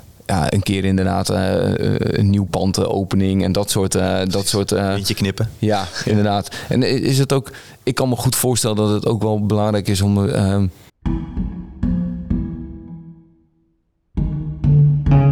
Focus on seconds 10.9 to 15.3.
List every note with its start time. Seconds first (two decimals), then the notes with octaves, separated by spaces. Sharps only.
11.06 E3
11.37 F#3
11.83 F3
12.30 E3
14.17 D#3
14.64 D3
15.06 D3
15.11 C#3